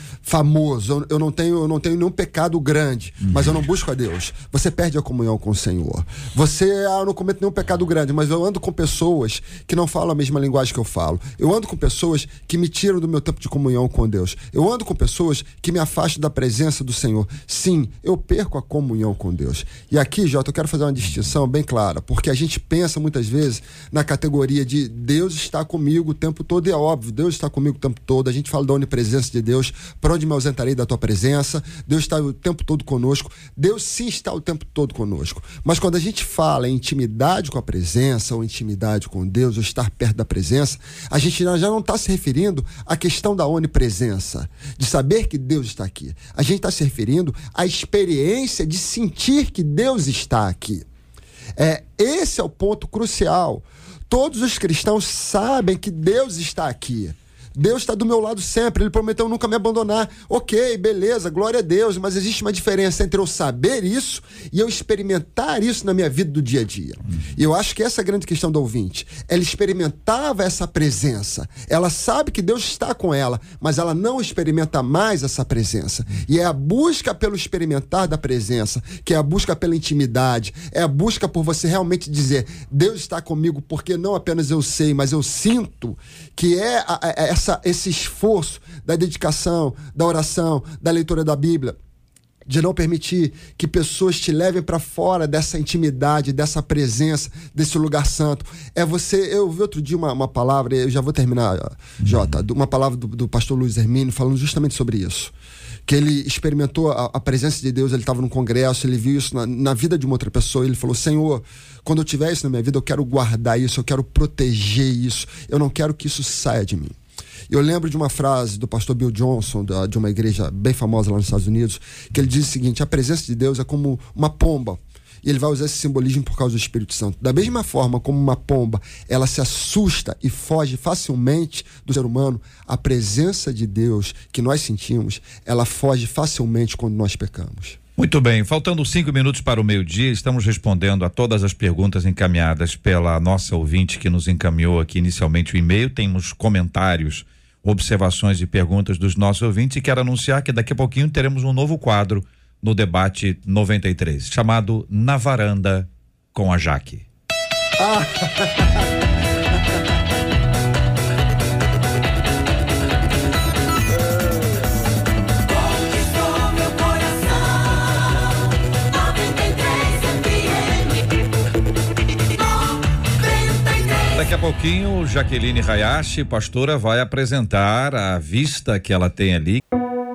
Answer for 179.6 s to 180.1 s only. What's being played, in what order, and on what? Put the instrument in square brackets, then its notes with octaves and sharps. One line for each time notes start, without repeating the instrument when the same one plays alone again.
[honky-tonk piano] B3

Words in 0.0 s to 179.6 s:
famoso, eu não tenho, eu não tenho nenhum pecado grande, mas eu não busco a Deus. Você perde a comunhão com o Senhor. Você, ah, eu não cometo nenhum pecado grande, mas eu ando com pessoas que não falam a mesma linguagem que eu falo. Eu ando com pessoas que me tiram do meu tempo de comunhão com Deus. Eu ando com pessoas que me afastam da presença do Senhor. Sim, eu perco a comunhão com Deus. E aqui, Jota, eu quero fazer uma distinção bem clara, porque a gente pensa muitas vezes na categoria de Deus Deus está comigo o tempo todo, e é óbvio, Deus está comigo o tempo todo. A gente fala da onipresença de Deus, para onde me ausentarei da tua presença? Deus está o tempo todo conosco. Deus sim está o tempo todo conosco. Mas quando a gente fala em intimidade com a presença, ou intimidade com Deus, ou estar perto da presença, a gente já não está se referindo à questão da onipresença, de saber que Deus está aqui. A gente está se referindo à experiência de sentir que Deus está aqui. É, esse é o ponto crucial. Todos os cristãos sabem que Deus está aqui. Deus está do meu lado sempre, Ele prometeu nunca me abandonar. Ok, beleza, glória a Deus, mas existe uma diferença entre eu saber isso e eu experimentar isso na minha vida do dia a dia. E eu acho que essa é a grande questão do ouvinte. Ela experimentava essa presença, ela sabe que Deus está com ela, mas ela não experimenta mais essa presença. E é a busca pelo experimentar da presença, que é a busca pela intimidade, é a busca por você realmente dizer: Deus está comigo, porque não apenas eu sei, mas eu sinto que é essa essa, esse esforço da dedicação, da oração, da leitura da Bíblia, de não permitir que pessoas te levem para fora dessa intimidade, dessa presença, desse lugar santo. É você. Eu vi outro dia uma, uma palavra, eu já vou terminar, Jota, uma palavra do, do pastor Luiz Hermínio falando justamente sobre isso que ele experimentou a, a presença de Deus, ele estava num congresso, ele viu isso na, na, vida de uma outra pessoa, ele falou: Senhor, quando eu tiver isso na minha vida, eu quero guardar isso, eu quero proteger isso, eu não quero que isso saia de mim. Eu lembro de uma frase do pastor Bill Johnson, da, de uma igreja bem famosa lá nos Estados Unidos, que ele diz o seguinte: a presença de Deus é como uma pomba. E ele vai usar esse simbolismo por causa do Espírito Santo. Da mesma forma como uma pomba, ela se assusta e foge facilmente do ser humano, a presença de Deus que nós sentimos, ela foge facilmente quando nós pecamos. Muito bem, faltando cinco minutos para o meio-dia, estamos respondendo a todas as perguntas encaminhadas pela nossa ouvinte que nos encaminhou aqui inicialmente o e-mail. Temos comentários observações e perguntas dos nossos ouvintes e quero anunciar que daqui a pouquinho teremos um novo quadro no debate 93, chamado Na Varanda com a Jaque. Ah. Daqui a pouquinho, Jaqueline Hayashi, pastora, vai apresentar a vista que ela tem ali.